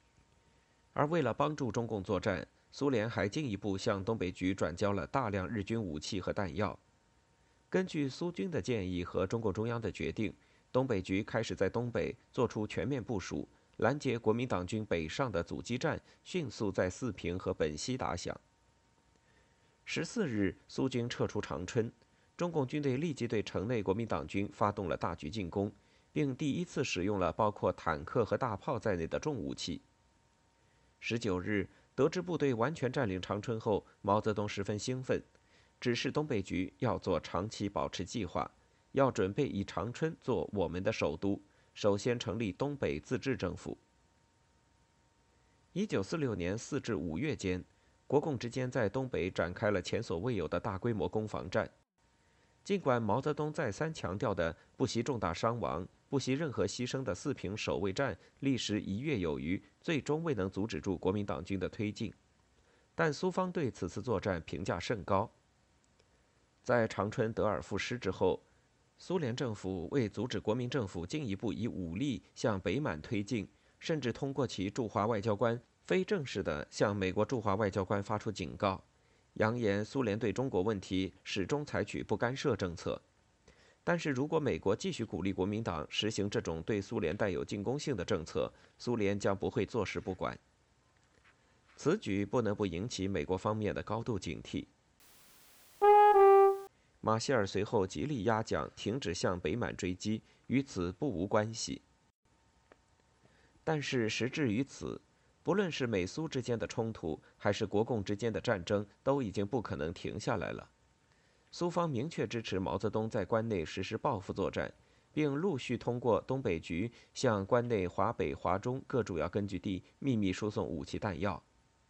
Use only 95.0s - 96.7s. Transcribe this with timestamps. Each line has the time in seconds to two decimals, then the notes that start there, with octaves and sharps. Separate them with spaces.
95.82 G#4
96.14 G4